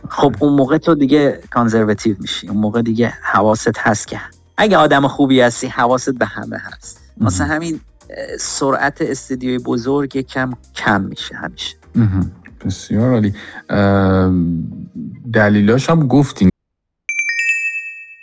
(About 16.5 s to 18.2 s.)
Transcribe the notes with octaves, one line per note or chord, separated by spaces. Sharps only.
D7
D7
A#6
E7
E7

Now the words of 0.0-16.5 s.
خب اون موقع تو دیگه کانزرواتیو میشی. اون موقع دیگه حواست هست که. اگه آدم خوبی هستی حواست به همه هست. مثلا همین سرعت studio ی بزرگ کم کم میشه همیشه. بسیار عالی. دلیلاش هم گفتین.